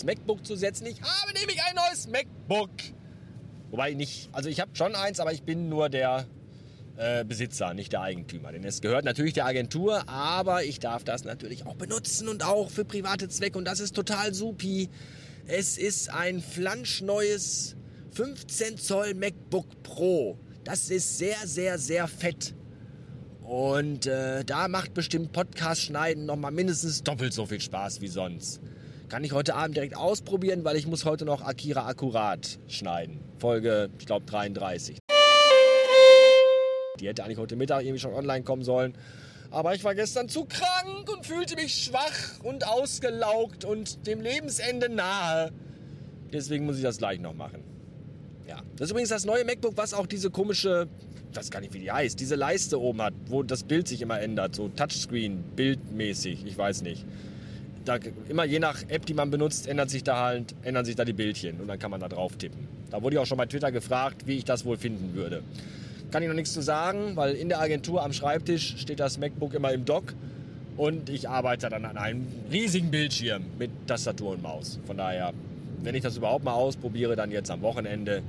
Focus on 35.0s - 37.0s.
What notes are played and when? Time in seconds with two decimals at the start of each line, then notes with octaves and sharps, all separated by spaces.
35.12 D5
35.50 C5
35.88 C5